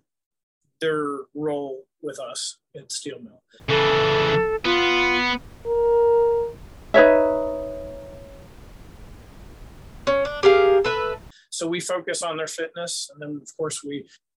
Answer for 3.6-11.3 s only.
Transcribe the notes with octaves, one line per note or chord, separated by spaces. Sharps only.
C#3 E3 A4
B3 F4
A#4
D#4 B4 C#5 E5
C#4
D4
G4 G#4 A#4 F5
A4 B4 E5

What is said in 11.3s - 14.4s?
So we focus on their fitness, and then of course we